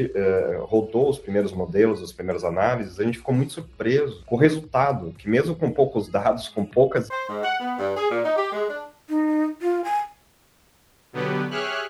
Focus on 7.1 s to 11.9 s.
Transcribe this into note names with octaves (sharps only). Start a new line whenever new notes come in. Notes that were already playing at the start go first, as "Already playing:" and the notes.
C5
G#2
F#5
B3
G2
G#4
A#2
D#4
G4
G#3
D4
D#4
F4
G#5
B2 D3 F#3 B3 G4 B4
G4 G#4 C#5 E5 F6 F#6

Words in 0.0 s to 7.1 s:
uh, rodou os primeiros modelos, as primeiras análises, a gente ficou muito surpreso com o resultado, que mesmo com poucos dados, com poucas